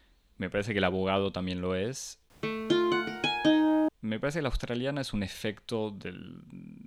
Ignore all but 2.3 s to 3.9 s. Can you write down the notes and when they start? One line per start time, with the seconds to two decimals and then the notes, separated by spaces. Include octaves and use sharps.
2.43 A3
2.70 F4
2.92 F#5
3.07 A#4
3.24 G#5
3.45 D#4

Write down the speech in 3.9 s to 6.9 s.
Me parece que la australiana es un efecto del,